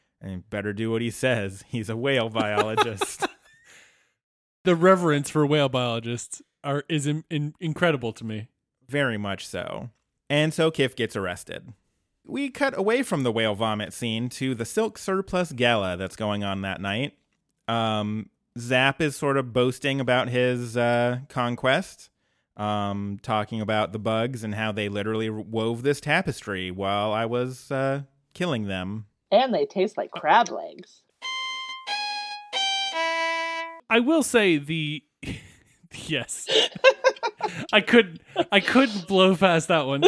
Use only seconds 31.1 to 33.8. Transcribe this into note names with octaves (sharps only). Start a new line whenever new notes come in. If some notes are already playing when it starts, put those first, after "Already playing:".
C6
G#5
G5
E4